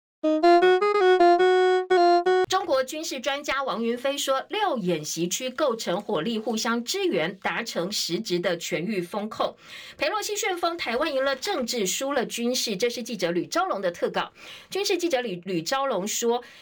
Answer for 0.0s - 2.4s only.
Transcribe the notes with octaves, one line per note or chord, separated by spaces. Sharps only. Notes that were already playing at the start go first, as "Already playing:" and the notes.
D#4
F4
F#4
G#4
G#4
F#4
F4
F#4
F#4
F4
F#4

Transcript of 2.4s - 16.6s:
中国军事专家王云飞说，六演习区构成火力互相支援，达成实质的全域封控。裴洛西旋风，台湾赢了政治，输了军事。这是记者吕昭龙的特稿。军事记者吕吕昭龙说，